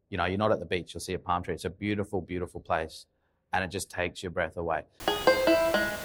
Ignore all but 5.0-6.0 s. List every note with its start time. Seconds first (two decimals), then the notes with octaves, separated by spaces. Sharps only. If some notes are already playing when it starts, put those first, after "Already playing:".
5.08 G#4
5.27 C5
5.47 E4
5.74 G#3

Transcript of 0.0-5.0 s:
You know, you're not at the beach, you'll see a palm tree. It's a beautiful, beautiful place. And it just takes your breath away.